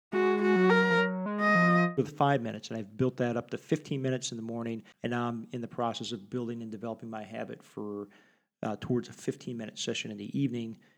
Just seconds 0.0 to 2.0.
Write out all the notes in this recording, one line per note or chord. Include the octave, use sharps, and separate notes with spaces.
G#3 F#4
F#4
F#3
A#4
F3
F#3
G#3
D#5
F3